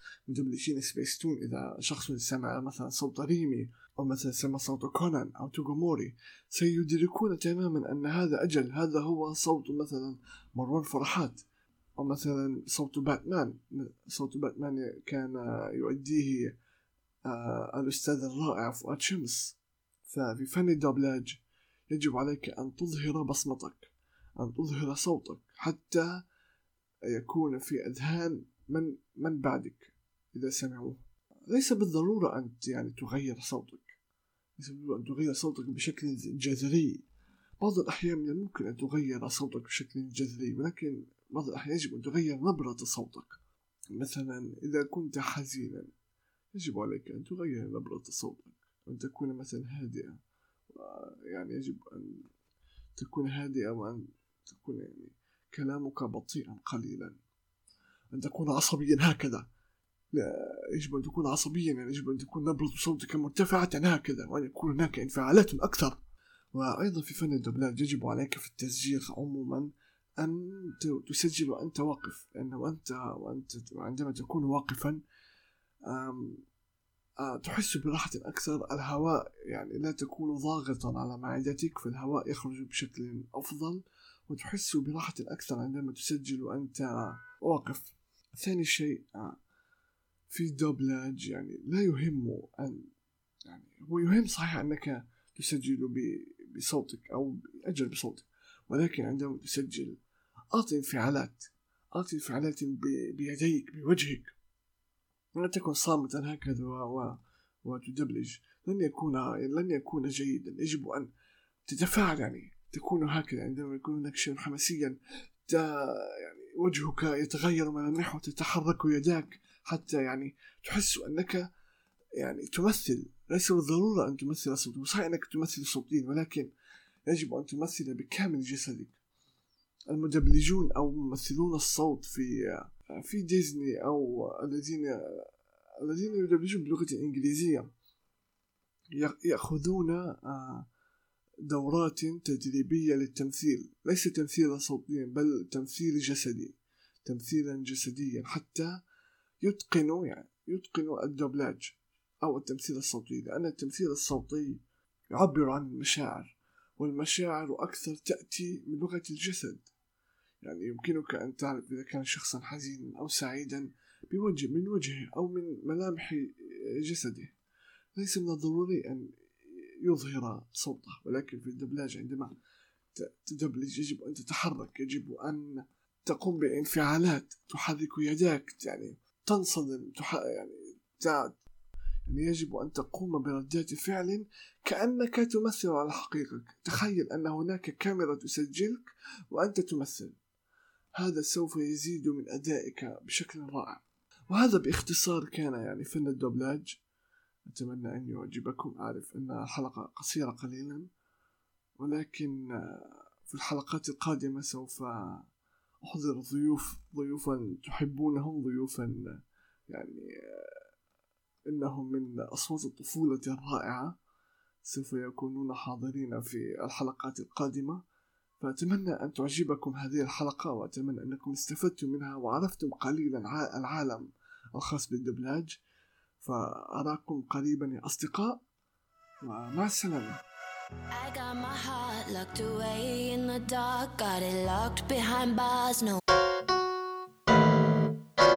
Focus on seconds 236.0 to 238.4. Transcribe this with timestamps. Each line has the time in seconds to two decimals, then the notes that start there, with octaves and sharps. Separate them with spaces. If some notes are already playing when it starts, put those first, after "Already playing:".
236.08 F#4 A#4 C5 C#5 F5
236.49 F#4
237.28 A1 D#2 B4 F5 F#5
238.18 B3 C#4 D4 F4 F#4 C5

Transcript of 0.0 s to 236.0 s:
مدبلجين سبيستون إذا شخص سمع مثلا صوت ريمي أو مثلا سمع صوت كونان أو توغوموري سيدركون تماما أن هذا أجل هذا هو صوت مثلا مروان فرحات أو مثلا صوت باتمان. صوت باتمان كان يؤديه آه الأستاذ الرائع فؤاد شمس. ففي فن الدبلاج يجب عليك أن تظهر بصمتك أن تظهر صوتك حتى يكون في أذهان من من بعدك إذا سمعوه. ليس بالضرورة أن يعني تغير صوتك. ليس بالضرورة أن تغير صوتك بشكل جذري. بعض الأحيان من الممكن أن تغير صوتك بشكل جذري ولكن بعض الأحيان يجب أن تغير نبرة صوتك. مثلا إذا كنت حزينا يجب عليك أن تغير نبرة صوتك. أن تكون مثلا هادئة. يعني يجب أن تكون هادئة وأن تكون يعني كلامك بطيئا قليلا. أن تكون عصبيا هكذا. لا يجب أن تكون عصبيا يعني يجب أن تكون نبرة صوتك مرتفعة هكذا وأن يكون هناك انفعالات أكثر. وأيضا في فن الدبلاج يجب عليك في التسجيل عموما أن تسجل وأنت واقف لأنه أنت وأنت عندما تكون واقفا تحس براحة أكثر. الهواء يعني لا تكون ضاغطا على معدتك فالهواء يخرج بشكل أفضل. وتحس براحة أكثر عندما تسجل وأنت واقف. ثاني شيء في الدوبلاج يعني لا يهم أن يعني هو يهم صحيح أنك تسجل بصوتك أو أجل بصوتك ولكن عندما تسجل أعطي انفعالات أعطي انفعالات بيديك بوجهك. لا تكن صامتا هكذا و... وتدبلج. لن يكون لن يكون جيدا. يجب أن تتفاعل يعني. تكون هكذا عندما يكون هناك شيء حماسيا يعني وجهك يتغير ملامحه تتحرك يداك حتى يعني تحس أنك يعني تمثل. ليس بالضرورة أن تمثل صوتك صحيح أنك تمثل صوتين ولكن يجب أن تمثل بكامل جسدك. المدبلجون أو ممثلون الصوت في في ديزني أو الذين الذين يدبلجون باللغة الإنجليزية يأخذون آه، دورات تدريبية للتمثيل ليس تمثيلا صوتيا بل تمثيل جسدي تمثيلا جسديا حتى يتقنوا يعني يتقنوا الدبلاج أو التمثيل الصوتي لأن التمثيل الصوتي يعبر عن المشاعر والمشاعر أكثر تأتي من لغة الجسد. يعني يمكنك أن تعرف إذا كان شخصا حزينا أو سعيدا بوجه من وجهه أو من ملامح جسده. ليس من الضروري أن يظهر صوته ولكن في الدبلاج عندما تدبلج يجب أن تتحرك يجب أن تقوم بانفعالات تحرك يداك يعني تنصدم تح... يعني يعني يجب أن تقوم بردات فعل كأنك تمثل على حقيقك. تخيل أن هناك كاميرا تسجلك وأنت تمثل. هذا سوف يزيد من أدائك بشكل رائع. وهذا باختصار كان يعني فن الدبلاج أتمنى أن يعجبكم. أعرف أن الحلقة قصيرة قليلا ولكن في الحلقات القادمة سوف أحضر ضيوف ضيوفا تحبونهم ضيوفا يعني إنهم من أصوات الطفولة الرائعة. سوف يكونون حاضرين في الحلقات القادمة. فأتمنى أن تعجبكم هذه الحلقة وأتمنى أنكم استفدتم منها وعرفتم قليلا العالم الخاص بالدبلاج. فأراكم قريبا يا أصدقاء ومع السلامة I got my heart locked away in the dark Got it locked behind bars No